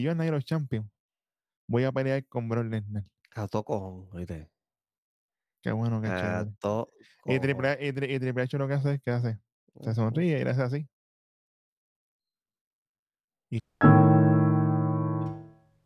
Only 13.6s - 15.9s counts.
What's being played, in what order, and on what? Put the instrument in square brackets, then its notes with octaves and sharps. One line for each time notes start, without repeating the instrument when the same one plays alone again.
[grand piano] A2 D#3 E6 G#6